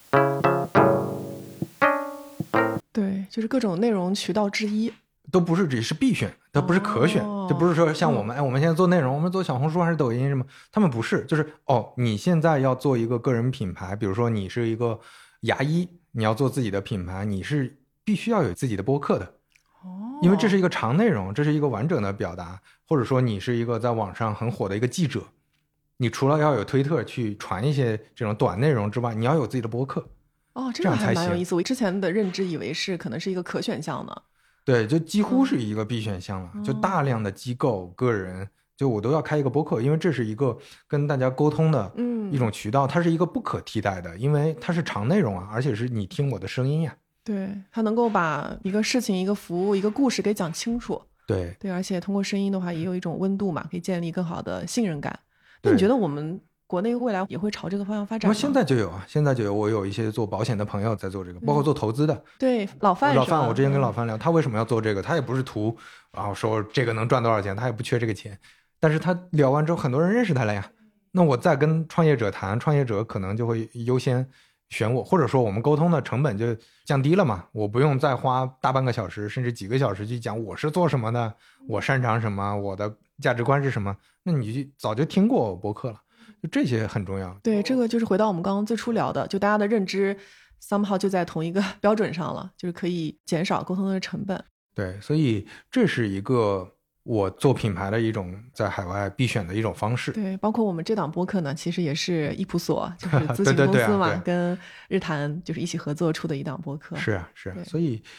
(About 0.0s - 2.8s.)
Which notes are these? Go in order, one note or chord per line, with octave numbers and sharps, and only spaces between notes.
C#3 E4
C#3 F3 E5
F#2 A2 C#3 G3
C#4 D4 D#5
A2 C4 A#4